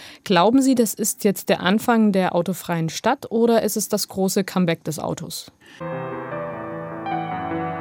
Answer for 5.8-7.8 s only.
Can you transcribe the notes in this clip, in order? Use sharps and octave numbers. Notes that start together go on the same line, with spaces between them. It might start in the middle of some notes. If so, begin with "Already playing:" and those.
Already playing: E2 E3 C5
C3
E2
E3 D5
A2
E3
A2
G5
E3 F#5
F#2
E3